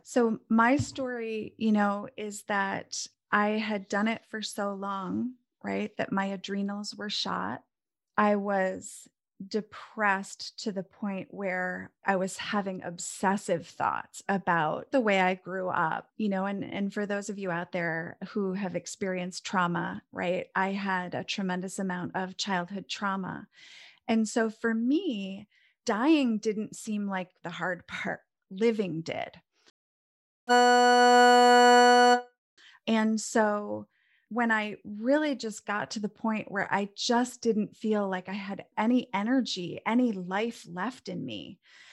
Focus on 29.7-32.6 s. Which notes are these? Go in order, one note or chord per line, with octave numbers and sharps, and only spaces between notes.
B3 F#6